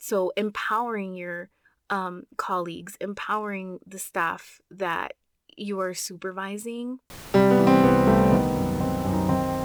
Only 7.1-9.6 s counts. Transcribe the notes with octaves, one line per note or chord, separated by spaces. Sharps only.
C3 G3
B3
E3
C4
C2 B3
C2 A3
D#3 B3
F#2
D#3 C4
F#2
D#4
D#3 C4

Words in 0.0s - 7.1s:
So empowering your um, colleagues empowering the staff that you are supervising